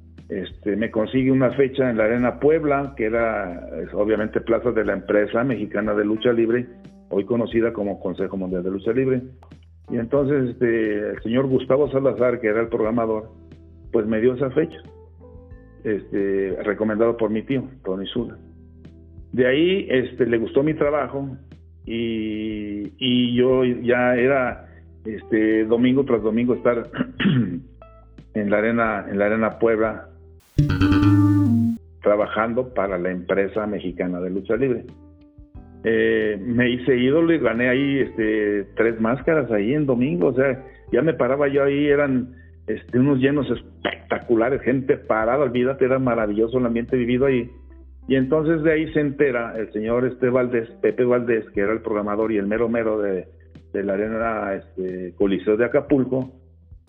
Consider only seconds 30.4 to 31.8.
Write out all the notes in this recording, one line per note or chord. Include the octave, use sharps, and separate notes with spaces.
D3
F#2
F#2 D4
F#2
G#2
A#3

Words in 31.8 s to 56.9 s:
trabajando para la empresa mexicana de lucha libre. Eh, me hice ídolo y gané ahí este, tres máscaras ahí en domingo, o sea, ya me paraba yo ahí, eran este, unos llenos espectaculares, gente parada, olvídate, era maravilloso el ambiente vivido ahí. Y entonces de ahí se entera el señor este Valdés, Pepe Valdés, que era el programador y el mero mero de, de la arena este, Coliseo de Acapulco,